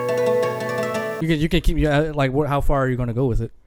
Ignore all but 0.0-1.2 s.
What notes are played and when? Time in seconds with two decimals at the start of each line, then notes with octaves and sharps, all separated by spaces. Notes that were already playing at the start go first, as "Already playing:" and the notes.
Already playing: B2 C#5
0.08 A3
0.17 B4
0.26 A3
0.42 B2 C#5
0.60 A3
0.69 D5
0.78 A3 E5
0.94 A3 D5